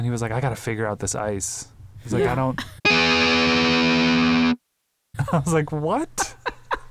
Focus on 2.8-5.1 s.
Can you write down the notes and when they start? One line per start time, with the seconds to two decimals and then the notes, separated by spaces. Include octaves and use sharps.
2.86 B3 G#4